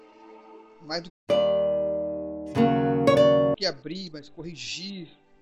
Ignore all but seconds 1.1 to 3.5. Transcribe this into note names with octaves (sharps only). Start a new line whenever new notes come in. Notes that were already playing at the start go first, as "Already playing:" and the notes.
D#2 D#3 G3 D5
D#2 C#3 F#3 A#3
C#5
D5